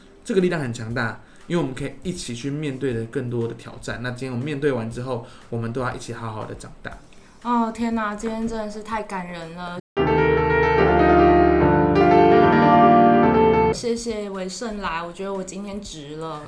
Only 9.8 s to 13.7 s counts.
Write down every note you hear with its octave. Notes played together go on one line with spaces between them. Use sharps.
D2 C3 D#3 G4
A4
A#4
A4
A#4
A4
D2 D3 F3 G4
F4
D#4
F4
G4
G2 D3 F3
G4
F4
A4
G4
A#3
G2 D#3 A3
A#3
D4
F4
G4
G4
D2 C3 F3 A4
A4
A4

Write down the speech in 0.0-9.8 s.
这个力量很强大，因为我们可以一起去面对的更多的挑战。那今天我们面对完之后，我们都要一起好好的长大。哦天哪，今天真的是太感人了！